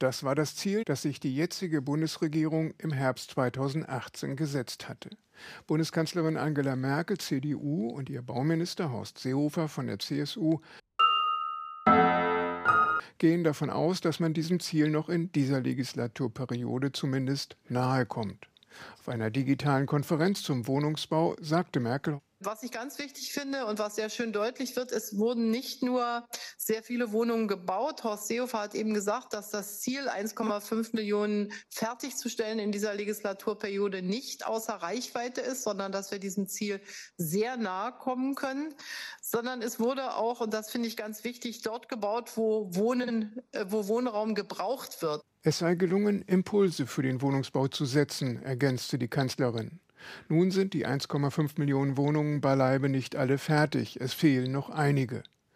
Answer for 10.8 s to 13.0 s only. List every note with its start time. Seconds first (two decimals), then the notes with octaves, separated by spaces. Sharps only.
10.99 D#6 E6 F7
11.86 F2 F#5 E6
12.65 D#6 F6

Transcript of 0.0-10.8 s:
Das war das Ziel, das sich die jetzige Bundesregierung im Herbst 2018 gesetzt hatte. Bundeskanzlerin Angela Merkel, CDU, und ihr Bauminister Horst Seehofer von der CSU